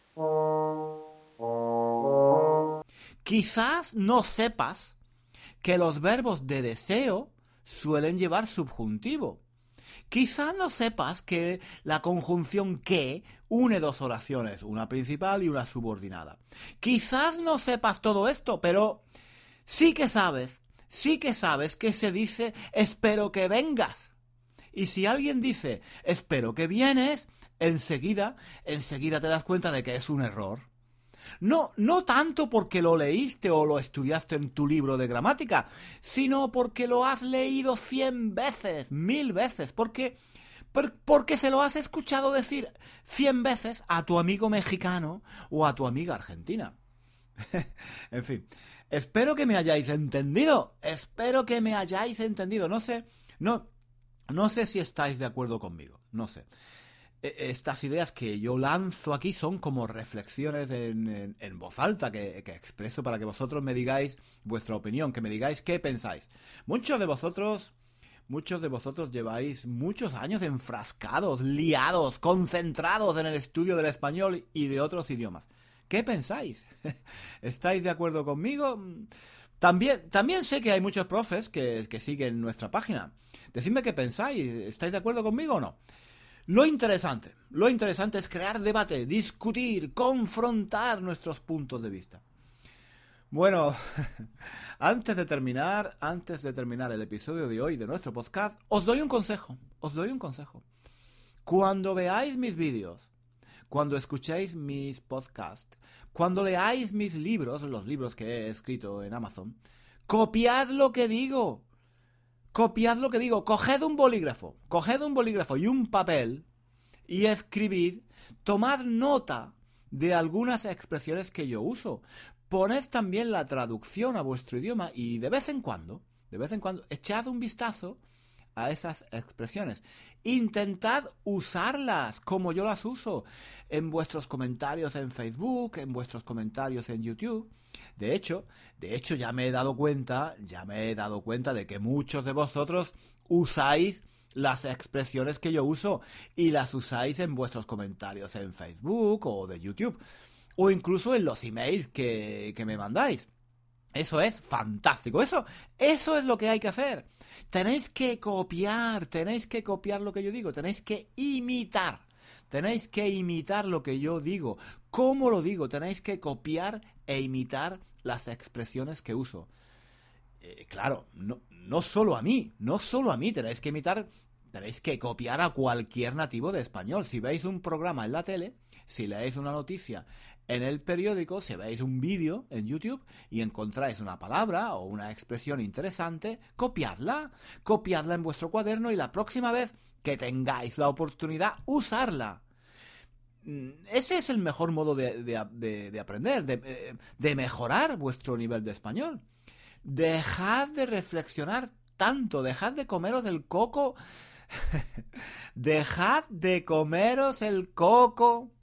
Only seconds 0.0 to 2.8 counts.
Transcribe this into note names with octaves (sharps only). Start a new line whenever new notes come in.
D#3
A#2
C#3
D#3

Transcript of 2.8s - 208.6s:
Quizás no sepas que los verbos de deseo suelen llevar subjuntivo. Quizás no sepas que la conjunción que une dos oraciones, una principal y una subordinada. Quizás no sepas todo esto, pero sí que sabes, sí que sabes que se dice espero que vengas. Y si alguien dice, espero que vienes, enseguida, enseguida te das cuenta de que es un error. No, no tanto porque lo leíste o lo estudiaste en tu libro de gramática, sino porque lo has leído cien veces, mil veces, porque, porque se lo has escuchado decir cien veces a tu amigo mexicano o a tu amiga argentina. en fin, espero que me hayáis entendido, espero que me hayáis entendido, no sé, no, no sé si estáis de acuerdo conmigo, no sé. E, estas ideas que yo lanzo aquí son como reflexiones en, voz alta que, expreso para que vosotros me digáis vuestra opinión, que me digáis qué pensáis. Muchos de vosotros, muchos de vosotros lleváis muchos años enfrascados, liados, concentrados en el estudio del español y de otros idiomas. ¿Qué pensáis? ¿Estáis de acuerdo conmigo? También, también sé que hay muchos profes que, que siguen nuestra página. Decidme qué pensáis, ¿estáis de acuerdo conmigo o no? Lo interesante, lo interesante es crear debate, discutir, confrontar nuestros puntos de vista. Bueno, antes de terminar, antes de terminar el episodio de hoy de nuestro podcast, os doy un consejo, os doy un consejo. Cuando veáis mis vídeos, cuando escuchéis mis podcasts, cuando leáis mis libros, los libros que he escrito en Amazon, copiad lo que digo. Copiad lo que digo. Coged un bolígrafo, coged un bolígrafo y un papel y escribid, tomad nota de algunas expresiones que yo uso. Poned también la traducción a vuestro idioma y de vez en cuando, de vez en cuando, echad un vistazo a esas expresiones. Intentad usarlas como yo las uso en vuestros comentarios en Facebook, en vuestros comentarios en YouTube. De hecho, de hecho ya me he dado cuenta, ya me he dado cuenta de que muchos de vosotros usáis las expresiones que yo uso y las usáis en vuestros comentarios en Facebook o de YouTube o incluso en los emails que, que me mandáis. Eso es fantástico. Eso, eso es lo que hay que hacer. Tenéis que copiar, tenéis que copiar lo que yo digo, tenéis que imitar. Tenéis que imitar lo que yo digo. ¿Cómo lo digo? Tenéis que copiar e imitar las expresiones que uso. Eh, claro, no, no solo a mí, no solo a mí, tenéis que imitar tenéis que copiar a cualquier nativo de español. Si veis un programa en la tele, si leéis una noticia en el periódico, si veis un vídeo en YouTube y encontráis una palabra o una expresión interesante, copiadla, copiadla en vuestro cuaderno y la próxima vez que tengáis la oportunidad, usarla. Mm, ese es el mejor modo de, aprender, de, de mejorar vuestro nivel de español. Dejad de reflexionar tanto, dejad de comeros el coco Dejad de comeros el coco.